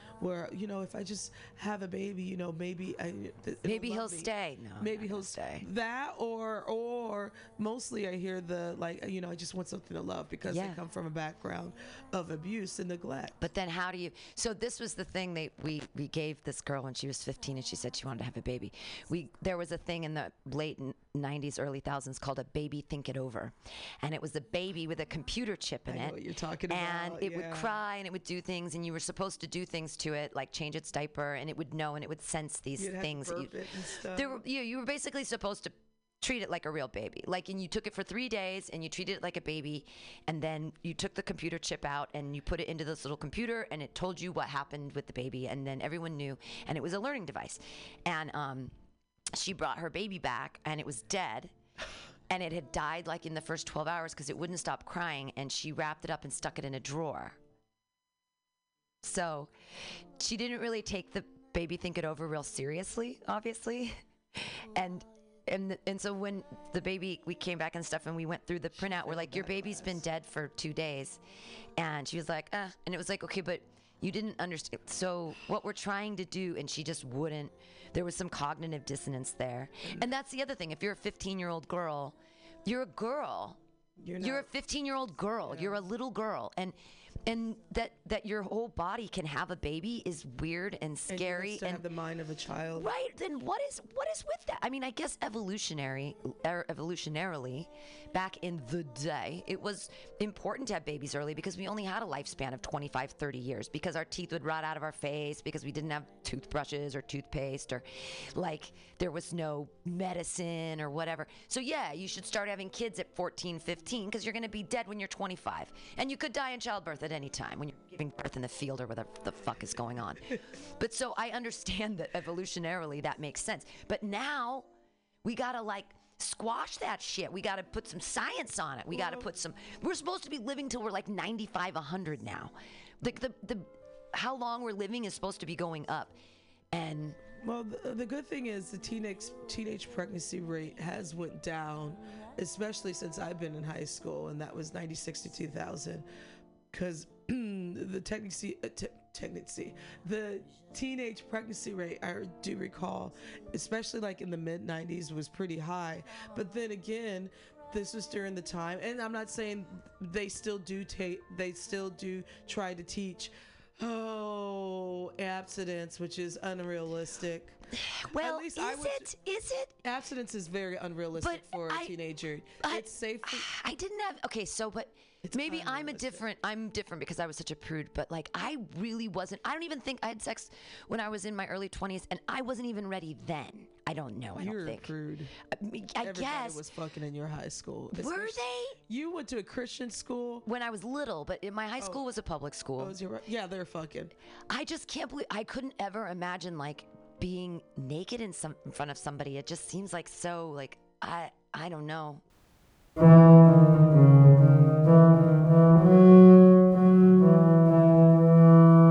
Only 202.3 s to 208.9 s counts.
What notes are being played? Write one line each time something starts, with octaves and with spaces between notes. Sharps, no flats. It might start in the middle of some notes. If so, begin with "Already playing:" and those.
E3
D#3
C#3
D#3
E3
D#3
E3
F#3
F#3
E3
E3
E3